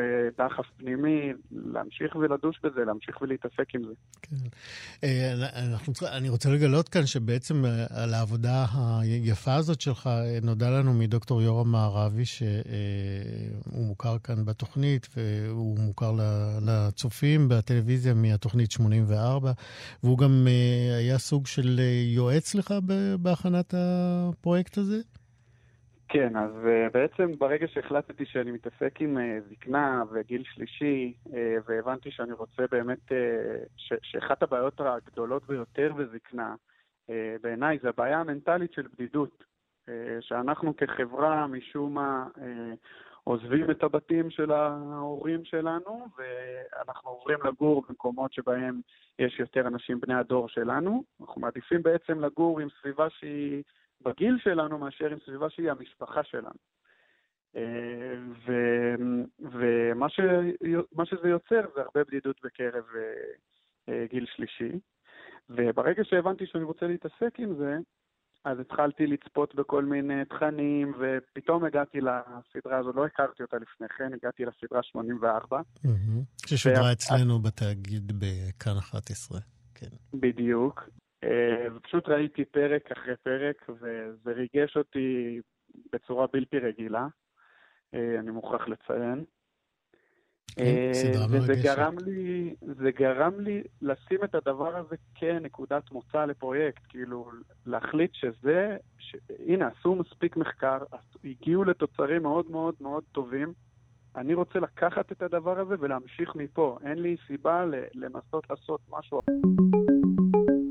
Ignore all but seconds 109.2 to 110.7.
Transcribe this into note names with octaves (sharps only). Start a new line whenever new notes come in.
C#4
F#3
F#3
G#4
C#4
F#3
F#3
G#4
C#4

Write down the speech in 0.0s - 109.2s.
אה, דחף פנימי, להמשיך ולדוש בזה, להמשיך ולהתעסק עם זה. כן. אה, אנחנו, אני רוצה לגלות כאן שבעצם אה, על העבודה היפה הזאת שלך נודע לנו מדוקטור יורם מערבי, שהוא מוכר כאן בתוכנית, והוא מוכר לצופים בטלוויזיה מהתוכנית 84, והוא גם היה סוג של יועץ לך בהכנת הפרויקט הזה? כן, אז uh, בעצם ברגע שהחלטתי שאני מתעסק עם uh, זקנה וגיל שלישי, uh, והבנתי שאני רוצה באמת, שאחת הבעיות הגדולות ביותר בזקנה, בעיניי, זה הבעיה המנטלית של בדידות. שאנחנו כחברה, משום מה, עוזבים את הבתים של ההורים שלנו, ואנחנו עוברים לגור במקומות שבהם יש יותר אנשים בני הדור שלנו. אנחנו מעדיפים בעצם לגור עם סביבה שהיא... בגיל שלנו מאשר עם סביבה שהיא המשפחה שלנו. אה, ו, ומה ש, שזה יוצר זה הרבה בדידות בקרב אה, אה, גיל שלישי. וברגע שהבנתי שאני רוצה להתעסק עם זה, אז התחלתי לצפות בכל מיני תכנים, ופתאום הגעתי לסדרה הזו, לא הכרתי אותה לפני כן, הגעתי לסדרה 84. ששודרה אצלנו בתאגיד בכאן 11, כן. בדיוק, ופשוט ראיתי פרק אחרי פרק, וזה ריגש אותי בצורה בלתי רגילה, אה, אני מוכרח לציין. כן, אה, וזה גרם לי, זה גרם לי לשים את הדבר הזה כנקודת מוצא לפרויקט, כאילו להחליט שזה, ש... הנה, עשו מספיק מחקר, הגיעו לתוצרים מאוד מאוד מאוד טובים, אני רוצה לקחת את הדבר הזה ולהמשיך מפה, אין לי סיבה לנסות לעשות משהו